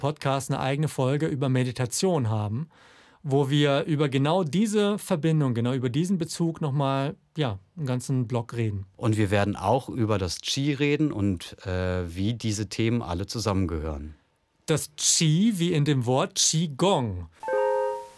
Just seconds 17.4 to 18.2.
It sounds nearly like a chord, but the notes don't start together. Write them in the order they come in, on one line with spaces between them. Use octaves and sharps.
A5 C5 G#4 A#5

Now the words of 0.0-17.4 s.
Podcast eine eigene Folge über Meditation haben, wo wir über genau diese Verbindung, genau über diesen Bezug nochmal, ja, einen ganzen Blog reden. Und wir werden auch über das Qi reden und äh, wie diese Themen alle zusammengehören das Qi wie in dem Wort Qi-Gong.